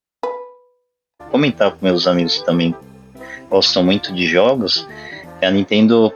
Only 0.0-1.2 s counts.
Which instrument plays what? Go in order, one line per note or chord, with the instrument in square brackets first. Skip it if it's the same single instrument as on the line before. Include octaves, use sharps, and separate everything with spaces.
[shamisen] B4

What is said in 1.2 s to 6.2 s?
comentava com meus amigos também gostam muito de jogos, a Nintendo